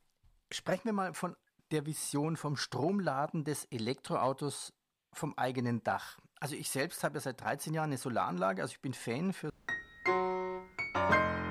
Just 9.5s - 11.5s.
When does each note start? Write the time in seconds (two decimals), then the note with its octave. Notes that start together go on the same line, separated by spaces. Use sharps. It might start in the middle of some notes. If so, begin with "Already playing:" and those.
9.69 A#6
10.06 F#3 F#4 C6 C7
10.79 C#7
10.95 F#2 D5 A#5
11.09 F1 D#5 C6 G6 C7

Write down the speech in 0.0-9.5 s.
Sprechen wir mal von der Vision vom Stromladen des Elektroautos vom eigenen Dach. Also ich selbst habe ja seit 13 Jahren eine Solaranlage, also ich bin Fan für